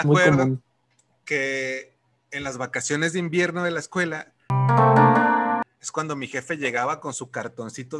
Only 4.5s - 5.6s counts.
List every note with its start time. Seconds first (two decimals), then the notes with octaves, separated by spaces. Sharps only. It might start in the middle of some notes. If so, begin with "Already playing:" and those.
Already playing: C3 G3
4.69 A#3
4.77 A3 C4
4.96 A#3 D4
5.15 A#3 D4